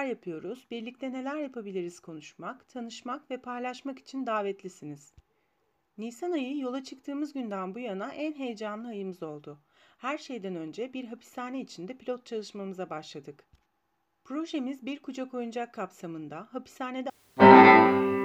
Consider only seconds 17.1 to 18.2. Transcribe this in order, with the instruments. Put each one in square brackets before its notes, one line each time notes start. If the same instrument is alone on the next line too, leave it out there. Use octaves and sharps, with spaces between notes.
[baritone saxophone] C3 [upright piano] G3 C4
[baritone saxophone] A2
A2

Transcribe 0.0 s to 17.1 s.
yapıyoruz, birlikte neler yapabiliriz konuşmak, tanışmak ve paylaşmak için davetlisiniz. Nisan ayı yola çıktığımız günden bu yana en heyecanlı ayımız oldu. Her şeyden önce bir hapishane içinde pilot çalışmamıza başladık. Projemiz bir kucak oyuncak kapsamında hapishanede